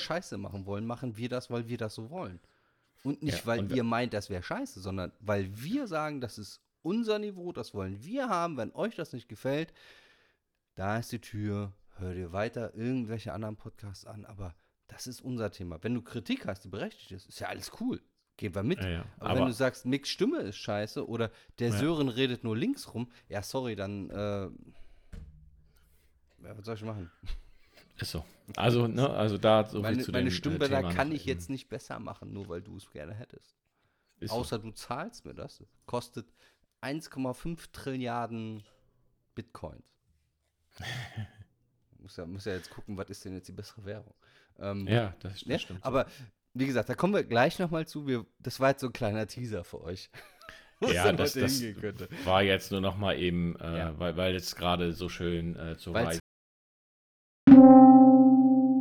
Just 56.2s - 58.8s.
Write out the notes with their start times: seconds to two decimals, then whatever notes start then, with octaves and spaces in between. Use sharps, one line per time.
57.47 C4 C#4